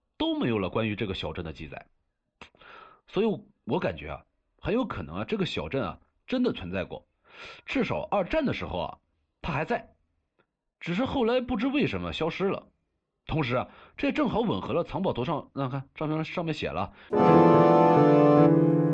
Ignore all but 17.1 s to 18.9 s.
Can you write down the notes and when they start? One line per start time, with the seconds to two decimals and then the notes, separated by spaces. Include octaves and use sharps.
17.12 G#3 B3 D4 F4 A4 D5
17.19 F3
17.28 E3
17.34 F3
17.54 E3
17.96 D3
18.37 E3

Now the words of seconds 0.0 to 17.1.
都没有了关于这个小镇的记载，所以我感觉啊，很有可能啊这个小镇啊真的存在过，至少二战的时候啊它还在，只是后来不知为什么消失了。同时啊，这正好吻合了藏宝图上那看照片上面写了